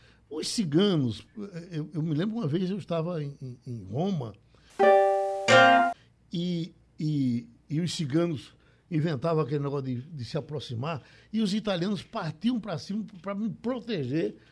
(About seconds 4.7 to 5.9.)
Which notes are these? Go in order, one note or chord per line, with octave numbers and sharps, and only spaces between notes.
G4 D5
A#3 C4 F4